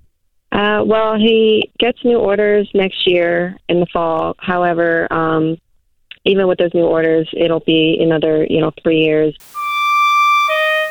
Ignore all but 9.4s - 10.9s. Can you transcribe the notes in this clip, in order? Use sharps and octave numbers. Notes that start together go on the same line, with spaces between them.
D6
D#5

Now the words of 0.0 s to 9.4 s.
Uh, well, he gets new orders next year in the fall. However, um, even with those new orders, it'll be another, you know, three years.